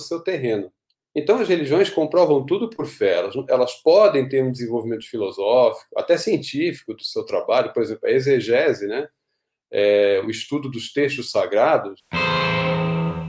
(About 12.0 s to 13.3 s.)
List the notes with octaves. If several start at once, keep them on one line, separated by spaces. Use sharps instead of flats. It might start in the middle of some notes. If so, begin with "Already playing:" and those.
E2 C5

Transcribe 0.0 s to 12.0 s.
seu terreno. Então, as religiões comprovam tudo por fé. Elas, elas, podem ter um desenvolvimento filosófico, até científico do seu trabalho, por exemplo, a exegese, né? É, o estudo dos textos sagrados,